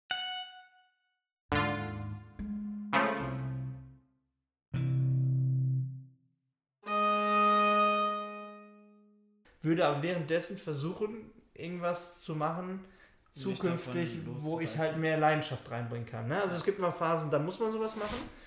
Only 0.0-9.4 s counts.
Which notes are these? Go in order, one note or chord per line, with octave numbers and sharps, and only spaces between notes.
F#5
D#2 G#2 D3 F4
G#3
C#3 F3 A3
C2
C3 E3
G#3 D#5